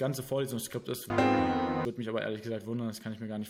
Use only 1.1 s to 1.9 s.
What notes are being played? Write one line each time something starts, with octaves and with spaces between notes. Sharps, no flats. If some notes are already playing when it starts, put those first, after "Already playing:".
Already playing: G#2 D#3 G#3 B3 F4
C4
F2 D#3 B3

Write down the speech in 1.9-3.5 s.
würde mich aber ehrlich gesagt wundern, das kann ich mir gar nicht